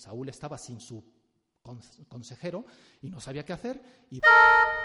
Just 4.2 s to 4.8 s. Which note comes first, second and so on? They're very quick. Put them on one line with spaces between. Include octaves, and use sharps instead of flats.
D#5 A#4 A4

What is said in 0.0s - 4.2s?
Saúl estaba sin su consejero y no sabía qué hacer, y